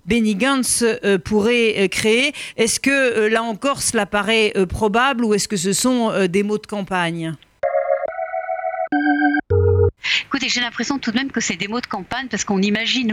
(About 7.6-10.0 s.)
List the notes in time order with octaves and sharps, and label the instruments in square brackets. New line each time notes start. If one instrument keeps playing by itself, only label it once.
[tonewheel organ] C#5 D#5 F5
E5 F#5
D4 F#5 G6
F#2 G#4 A#4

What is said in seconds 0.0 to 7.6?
Benny Gantz, euh, pourrait euh, créer. Est-ce que là encore cela paraît probable ou est-ce que ce sont des mots de campagne?